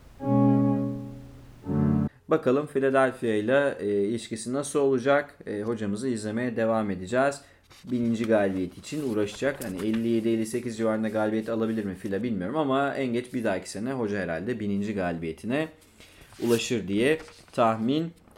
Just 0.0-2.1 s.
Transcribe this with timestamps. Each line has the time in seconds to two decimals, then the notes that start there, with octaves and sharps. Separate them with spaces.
0.22 B2 G#3 C#4
1.64 F#2 D3 F#3 A3